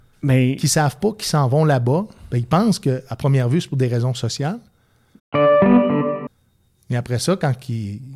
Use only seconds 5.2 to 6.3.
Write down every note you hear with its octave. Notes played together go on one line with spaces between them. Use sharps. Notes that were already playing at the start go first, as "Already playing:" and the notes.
D3 D5
G3 B3
D3